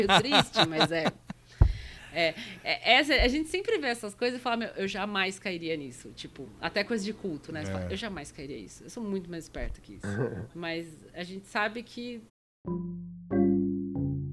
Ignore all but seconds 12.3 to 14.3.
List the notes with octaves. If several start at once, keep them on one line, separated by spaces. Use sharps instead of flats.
G1 G2 F3
G#1 G#2 G3 C#4 F4
G1 F2 C#3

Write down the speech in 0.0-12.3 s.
meio triste, mas é. É, é, essa, a gente sempre vê essas coisas e fala, meu, eu jamais cairia nisso. Tipo, até coisa de culto, né? É. Fala, eu jamais cairia nisso. Eu sou muito mais esperto que isso. Mas a gente sabe que